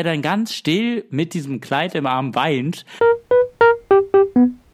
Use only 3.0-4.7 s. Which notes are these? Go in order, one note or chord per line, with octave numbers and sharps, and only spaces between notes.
A#4
B4
A#4
G4
G4
B3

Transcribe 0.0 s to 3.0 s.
dann ganz still mit diesem Kleid im Arm weint.